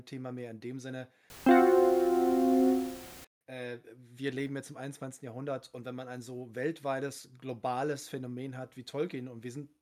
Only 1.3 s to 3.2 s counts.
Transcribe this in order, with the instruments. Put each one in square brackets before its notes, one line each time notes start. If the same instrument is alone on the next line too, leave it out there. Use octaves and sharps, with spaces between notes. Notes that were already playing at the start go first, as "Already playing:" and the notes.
[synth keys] C4 F4 F#4